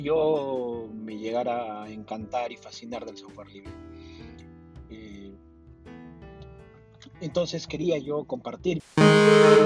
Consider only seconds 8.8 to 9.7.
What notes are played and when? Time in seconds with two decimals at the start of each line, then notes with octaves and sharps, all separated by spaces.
8.98 D#3 G#3
9.25 A4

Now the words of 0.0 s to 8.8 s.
yo me llegara a encantar y fascinar del software libre. Entonces quería yo compartir